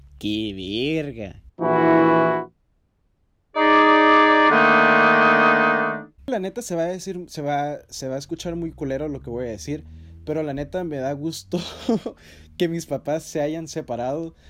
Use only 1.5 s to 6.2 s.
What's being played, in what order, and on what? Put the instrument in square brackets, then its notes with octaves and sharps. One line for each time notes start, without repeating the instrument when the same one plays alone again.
[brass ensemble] A#1 E3 E4 F#4
[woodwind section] D#4 G#4 D5
D3 D#3 A3 A#3 D4 D#4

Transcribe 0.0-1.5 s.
qué verga.